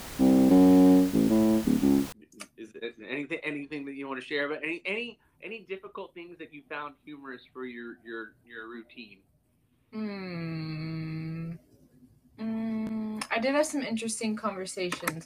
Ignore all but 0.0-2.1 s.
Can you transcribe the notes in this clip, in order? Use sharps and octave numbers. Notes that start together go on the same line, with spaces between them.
C2
F#2
A1
A2
D1
C#2